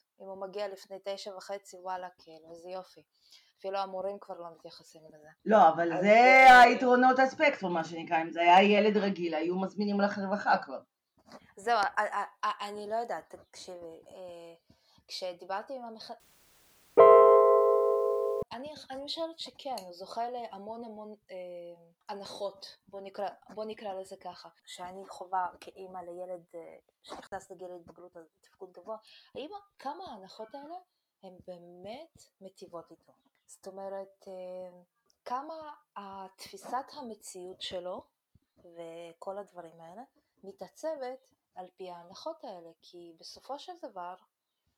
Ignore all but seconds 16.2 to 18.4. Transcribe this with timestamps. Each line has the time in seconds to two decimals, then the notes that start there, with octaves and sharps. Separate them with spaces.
16.97 G#4 A#4 C5 E5 C6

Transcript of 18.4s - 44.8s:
אני, אני משערת שכן, הוא זוכה להמון המון אה, הנחות, בוא נקרא, בוא נקרא לזה ככה, שאני חווה כאימא לילד אה, שנכנס לגיל ההתבגרות תפקוד גבוה, האם כמה ההנחות האלה הן באמת מטיבות איתו? זאת אומרת, אה, כמה התפיסת המציאות שלו וכל הדברים האלה מתעצבת על פי ההנחות האלה, כי בסופו של דבר